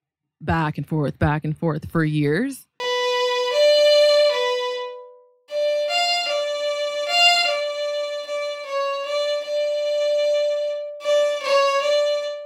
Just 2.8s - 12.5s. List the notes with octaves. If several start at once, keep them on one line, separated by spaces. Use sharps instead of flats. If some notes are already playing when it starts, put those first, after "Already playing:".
Already playing: B4
D5
B4
D5
F5
D5
F5
D5
D5
C#5
D5
D5
D5
C#5
D5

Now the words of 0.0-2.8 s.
back and forth, back and forth for years.